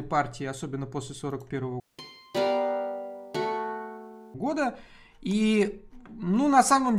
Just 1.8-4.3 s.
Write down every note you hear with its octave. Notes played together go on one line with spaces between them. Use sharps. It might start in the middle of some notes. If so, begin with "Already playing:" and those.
C6
G3 B3 A#4 F5
A3 F#4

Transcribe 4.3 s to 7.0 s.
года. И, ну, на самом